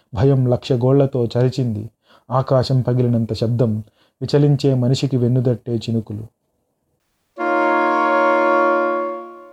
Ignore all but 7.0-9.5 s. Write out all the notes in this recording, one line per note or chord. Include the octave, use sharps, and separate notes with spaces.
A#3 D#4 F4 C#5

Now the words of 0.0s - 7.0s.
భయం లక్ష గోళ్ళతో చరిచింది ఆకాశం పగిలినంత శబ్దం విచలించే మనిషికి వెన్నుదట్టే చినుకులు.